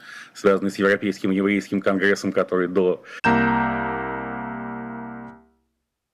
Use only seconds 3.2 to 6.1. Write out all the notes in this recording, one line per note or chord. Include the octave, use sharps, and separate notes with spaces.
C2 A#3 A#5 G6 E7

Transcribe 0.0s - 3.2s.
связанный с Европейским еврейским конгрессом, который до